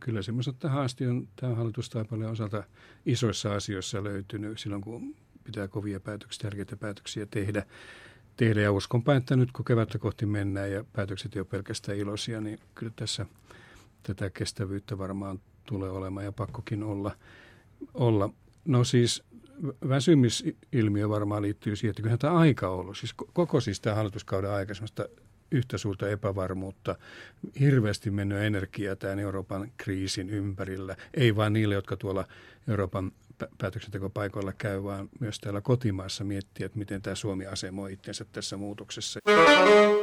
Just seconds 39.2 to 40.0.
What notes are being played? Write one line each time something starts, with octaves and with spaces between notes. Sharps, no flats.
G#3
E3
D4
F#3
G#3